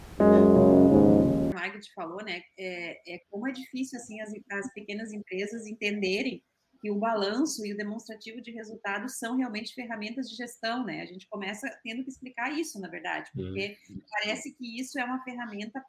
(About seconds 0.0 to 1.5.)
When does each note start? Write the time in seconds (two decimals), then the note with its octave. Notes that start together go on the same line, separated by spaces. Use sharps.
0.20 F#2 G#3
0.37 G#3
0.56 C#3
0.72 G#3
0.90 D#2 G#2
1.08 F3
1.26 C#3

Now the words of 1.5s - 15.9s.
Margaret falou, né? É, é como é difícil assim as, as pequenas empresas entenderem que o balanço e o demonstrativo de resultados são realmente ferramentas de gestão, né? A gente começa tendo que explicar isso, na verdade, porque uhum. parece que isso é uma ferramenta